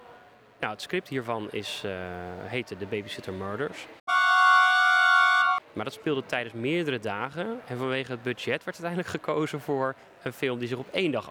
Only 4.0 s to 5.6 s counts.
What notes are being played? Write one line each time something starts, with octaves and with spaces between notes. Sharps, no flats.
F5 F#5 C#6 D6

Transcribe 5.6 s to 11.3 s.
Maar dat speelde tijdens meerdere dagen. En vanwege het budget werd uiteindelijk gekozen voor een film die zich op één dag